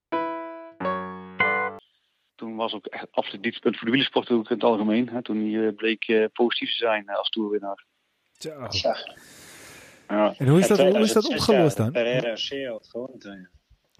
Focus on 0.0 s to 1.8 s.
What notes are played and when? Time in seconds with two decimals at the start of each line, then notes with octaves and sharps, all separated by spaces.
0.12 E4 B4
0.80 F#2 C#5
1.40 G2 A4 B4 D5 F#5 C6